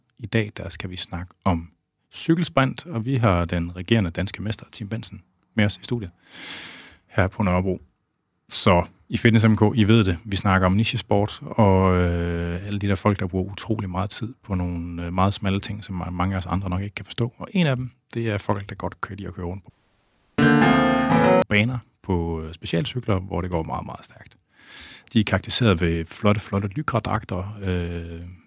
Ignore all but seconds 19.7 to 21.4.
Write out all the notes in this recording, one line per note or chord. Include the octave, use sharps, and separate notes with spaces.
D3 D#3 A#3 G6
D2 F3 A3 A#3 C4
E2 A2 E3 A#3 B3
F#3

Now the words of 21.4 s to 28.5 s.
baner, på øh, specialcykler, hvor det går meget, meget stærkt. De er karakteriseret ved flotte, flotte lykradragter, øh,